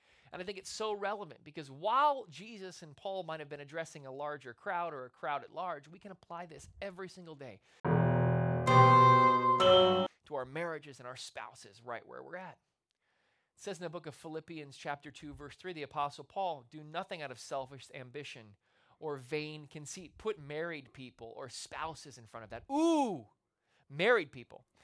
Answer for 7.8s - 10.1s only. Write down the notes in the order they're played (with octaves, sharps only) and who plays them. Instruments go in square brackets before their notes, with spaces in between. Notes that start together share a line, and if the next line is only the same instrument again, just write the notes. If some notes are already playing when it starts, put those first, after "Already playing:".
[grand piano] E1
[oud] B2 [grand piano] G4 [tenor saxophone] C5
[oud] G2 [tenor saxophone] F#3 [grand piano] E6 F#7 G7